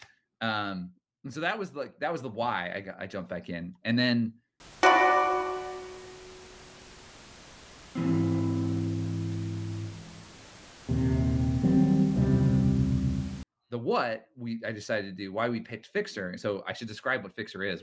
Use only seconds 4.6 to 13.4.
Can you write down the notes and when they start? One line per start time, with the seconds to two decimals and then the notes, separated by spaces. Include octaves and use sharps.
4.83 F#4 D5 B5
7.95 G#2 E3 C4
10.89 D#1 D#2 C3
11.63 D#3 F#3 G3 C4
12.15 E1 C#2 C3 G3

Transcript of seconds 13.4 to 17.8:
the what we i decided to do why we picked fixer. So i should describe what fixer is.